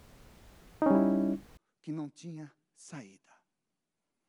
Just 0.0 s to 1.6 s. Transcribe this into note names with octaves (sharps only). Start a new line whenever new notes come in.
G3 C#4 D#4 E4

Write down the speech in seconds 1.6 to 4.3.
que não tinha saída.